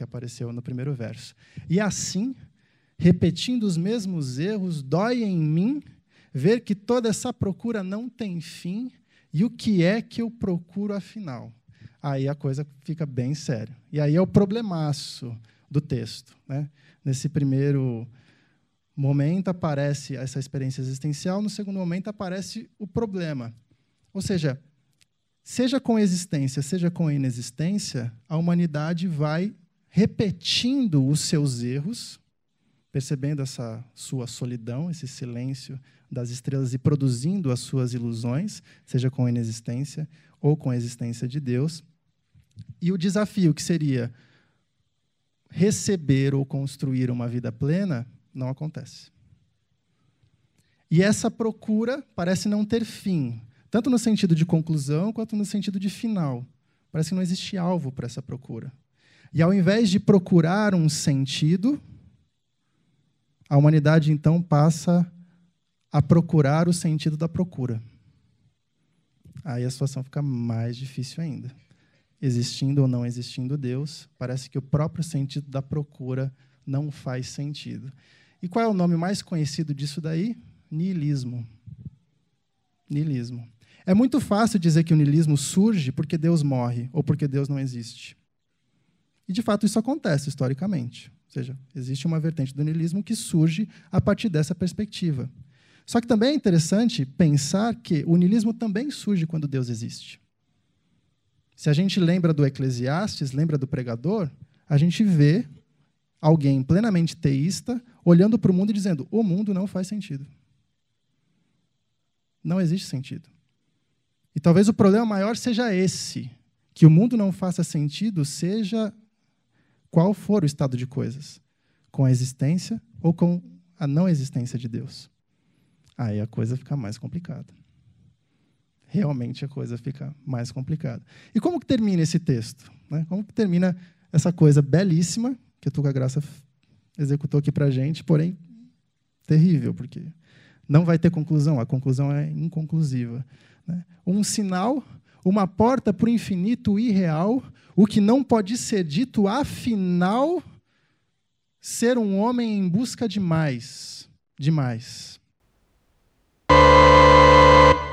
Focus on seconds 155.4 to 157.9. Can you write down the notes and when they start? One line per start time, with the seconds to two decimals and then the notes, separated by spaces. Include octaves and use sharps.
156.50 D2 B4 C5